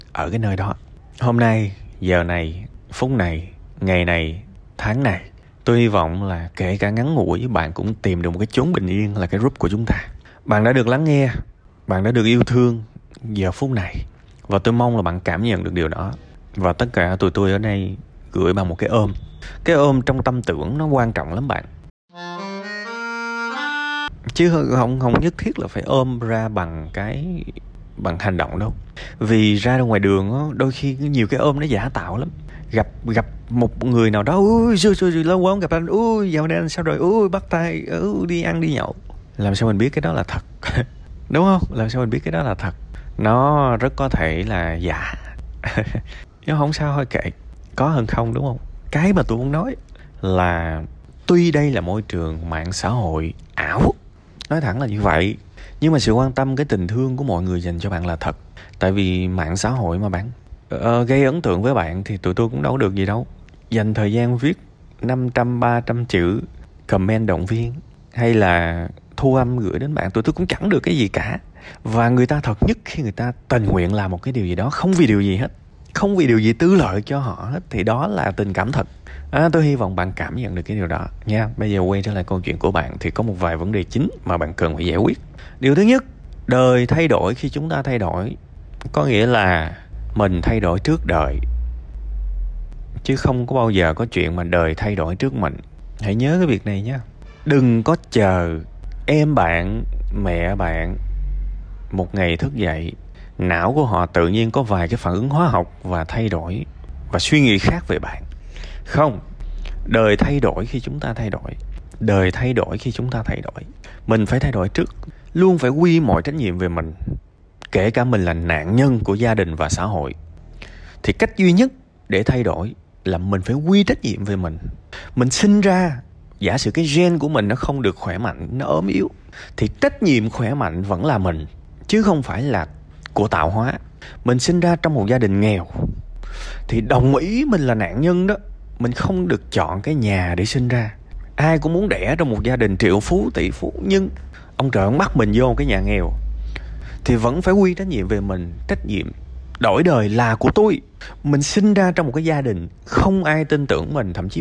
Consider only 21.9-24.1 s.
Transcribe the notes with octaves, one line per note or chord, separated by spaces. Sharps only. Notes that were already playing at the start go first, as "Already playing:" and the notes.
F3
G3
G#3
A#3
C4
D4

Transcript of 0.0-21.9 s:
ở cái nơi đó. Hôm nay, giờ này, phút này, ngày này, tháng này, tôi hy vọng là kể cả ngắn ngủi, bạn cũng tìm được một cái chốn bình yên là cái group của chúng ta. Bạn đã được lắng nghe, bạn đã được yêu thương giờ phút này. Và tôi mong là bạn cảm nhận được điều đó và tất cả tụi tôi ở đây gửi bằng một cái ôm. Cái ôm trong tâm tưởng nó quan trọng lắm bạn.